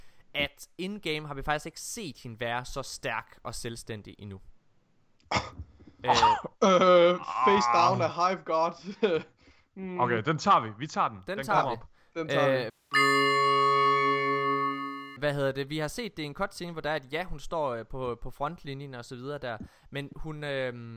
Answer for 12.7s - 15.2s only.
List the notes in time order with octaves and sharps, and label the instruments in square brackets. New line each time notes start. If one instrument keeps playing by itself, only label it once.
[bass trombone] C#3 [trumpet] C#6 [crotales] D#6 A6 C7